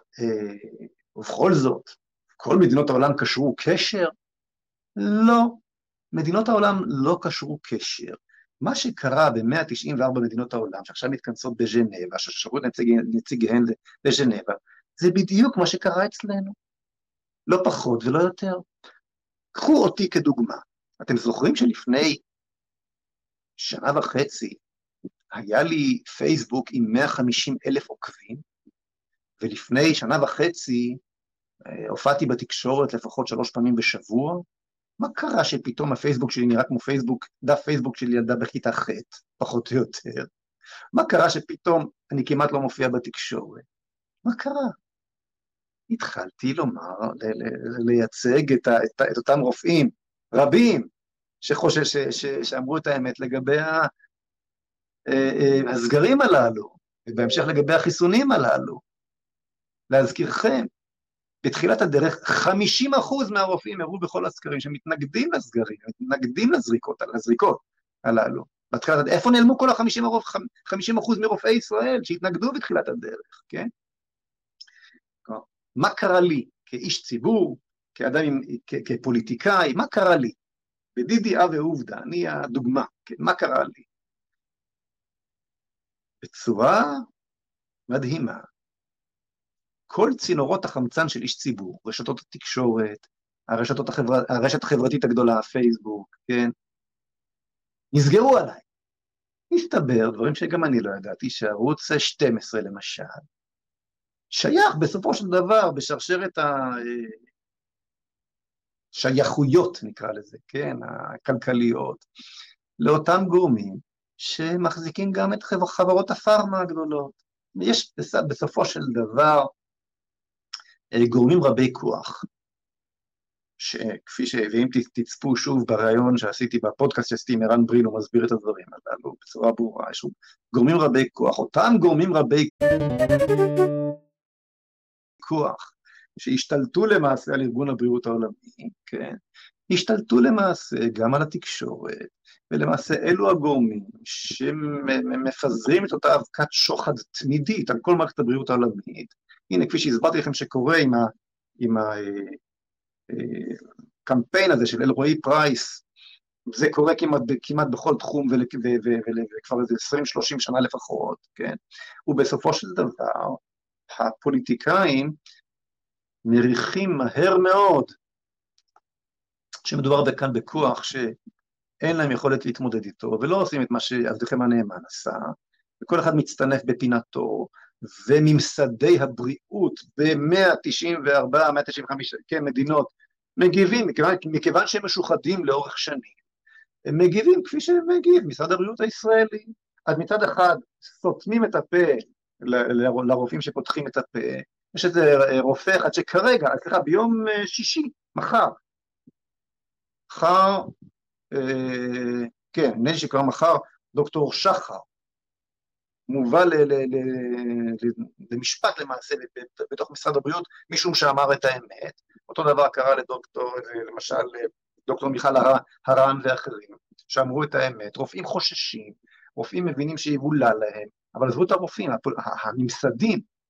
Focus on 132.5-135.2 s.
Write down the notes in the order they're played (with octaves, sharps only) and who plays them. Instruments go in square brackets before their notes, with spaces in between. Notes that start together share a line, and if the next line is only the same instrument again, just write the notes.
[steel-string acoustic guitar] D3 D4 [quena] D5
[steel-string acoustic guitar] D#3 D#4
D3 D4
B2 B3
[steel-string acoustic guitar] C3 C4 [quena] D#5
[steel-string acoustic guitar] C#3 C#4 [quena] D5
[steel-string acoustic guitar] D#4 [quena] C#5
[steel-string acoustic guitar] D3 D4 [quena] G#4
[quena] G4
F#4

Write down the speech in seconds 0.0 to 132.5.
אה, ובכל זאת, כל מדינות העולם קשרו קשר? לא. מדינות העולם לא קשרו קשר. מה שקרה ב-194 מדינות העולם, שעכשיו מתכנסות בז'נבה, ששרו את נציג, נציגיהן בז'נבה, זה בדיוק מה שקרה אצלנו. לא פחות ולא יותר. קחו אותי כדוגמה. אתם זוכרים שלפני שנה וחצי היה לי פייסבוק עם 150 אלף עוקבים, ולפני שנה וחצי אה, הופעתי בתקשורת לפחות שלוש פעמים בשבוע, מה קרה שפתאום הפייסבוק שלי נראה כמו פייסבוק, דף פייסבוק של ילדה בכיתה ח', פחות או יותר? מה קרה שפתאום אני כמעט לא מופיע בתקשורת? מה קרה? התחלתי לומר, לייצג את, ה, את, את אותם רופאים, רבים, שחושב, ש, ש, שאמרו את האמת לגבי ה, אה, אה, הסגרים הללו, ובהמשך לגבי החיסונים הללו. להזכירכם, בתחילת הדרך 50% מהרופאים הראו בכל הסקרים שמתנגדים לסגרים, מתנגדים לזריקות, לזריקות הללו. בתחילת, איפה נעלמו כל ה-50% מרופאי ישראל שהתנגדו בתחילת הדרך, כן? מה קרה לי כאיש ציבור, כאדם, כ- כפוליטיקאי, מה קרה לי? בדידי אבי עובדה, אני הדוגמה, כן, מה קרה לי? בצורה מדהימה, כל צינורות החמצן של איש ציבור, רשתות התקשורת, הרשתות החבר... הרשת החברתית הגדולה, הפייסבוק, כן, נסגרו עליי. מסתבר, דברים שגם אני לא ידעתי, שערוץ 12 למשל, שייך בסופו של דבר בשרשרת השייכויות, נקרא לזה, כן, הכלכליות, לאותם גורמים שמחזיקים גם את חברות הפארמה הגדולות. יש בסופו של דבר אה, גורמים רבי כוח, שכפי ש... ואם תצפו שוב בריאיון שעשיתי בפודקאסט שעשיתי עם ערן בריל, הוא מסביר את הדברים הללו בצורה ברורה, יש גורמים רבי כוח, אותם גורמים רבי